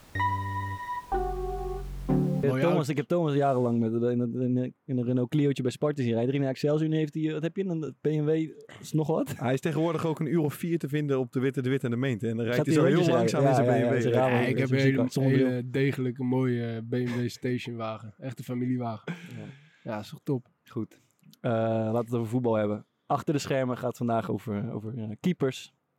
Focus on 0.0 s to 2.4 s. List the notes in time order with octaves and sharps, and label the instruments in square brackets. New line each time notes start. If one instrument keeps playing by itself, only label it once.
[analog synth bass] G2 [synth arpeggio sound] B5 A#6
[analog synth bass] F#1 [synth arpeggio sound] F#4 G4
[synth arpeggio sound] D3 F#3 C4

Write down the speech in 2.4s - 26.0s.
Een Thomas, auto. ik heb Thomas jarenlang met, in, een, in, een, in een Renault Clio'tje bij Sparta zien rijden. In Excelsior nu heeft hij, wat heb je, een BMW, is nog wat? Hij is tegenwoordig ook een uur of vier te vinden op de Witte, de Witte en de Meente. En dan rijdt hij zo heel langzaam in zijn BMW. ja, Ja, ze ramen. Ja, ik heb een zijn hele, hele degelijke, mooie BMW stationwagen. Echt een familiewagen. Ja, is toch top. Goed. Eh, laten we het over voetbal hebben. Achter de schermen gaat het vandaag over, over eh, keepers.